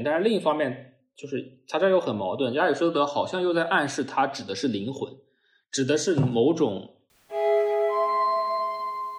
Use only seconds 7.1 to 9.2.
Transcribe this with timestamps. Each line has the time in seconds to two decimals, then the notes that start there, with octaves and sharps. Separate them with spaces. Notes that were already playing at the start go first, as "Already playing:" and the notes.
7.31 G#4 E5
7.90 C6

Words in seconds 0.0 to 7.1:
但是另一方面，就是它这又很矛盾。亚里士多德好像又在暗示它指的是灵魂，指的是某种